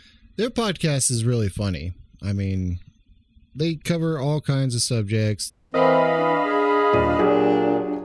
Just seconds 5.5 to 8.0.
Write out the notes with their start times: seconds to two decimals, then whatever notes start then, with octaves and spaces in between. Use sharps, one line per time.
5.74 E3 C4 A#4 D#5 F5 B5
6.18 D4
6.46 G#4
6.93 D#1 D4 D5 D#7
7.19 A#2 F#3 G4 G#4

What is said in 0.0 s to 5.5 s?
their podcast is really funny. I mean, they cover all kinds of subjects.